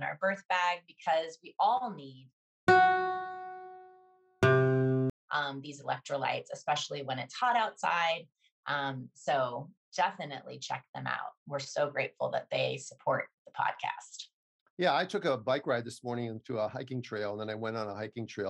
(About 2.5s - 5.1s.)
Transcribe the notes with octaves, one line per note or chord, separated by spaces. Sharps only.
F#4
C3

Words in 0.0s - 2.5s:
our birth bag because we all need